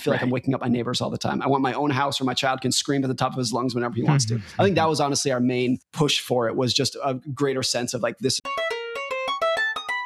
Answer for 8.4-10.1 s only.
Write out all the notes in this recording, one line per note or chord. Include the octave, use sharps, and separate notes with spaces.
C#5
E5
A#4
C#5
C5
C#6
E5
A5
D#6
B5